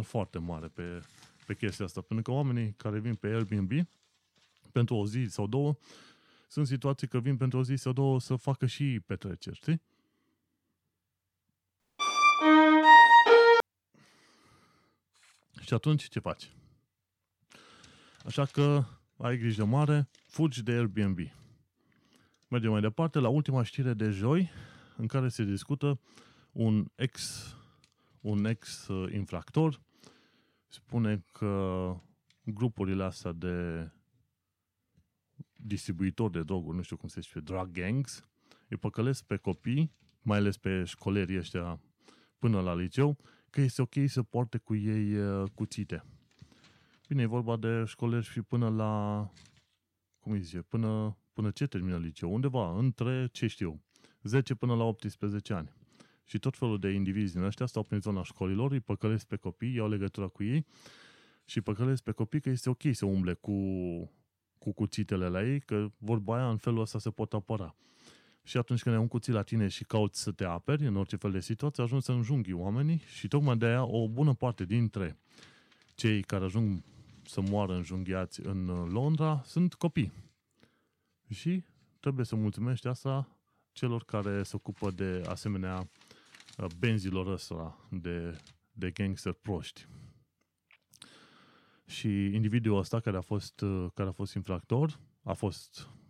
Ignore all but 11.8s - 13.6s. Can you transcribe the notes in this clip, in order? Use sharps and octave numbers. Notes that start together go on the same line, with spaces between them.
D6
D#4
A#5
A#4